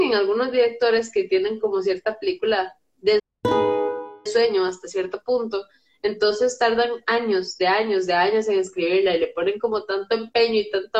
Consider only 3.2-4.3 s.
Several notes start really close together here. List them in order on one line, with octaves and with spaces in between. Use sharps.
B4 D#4 G#4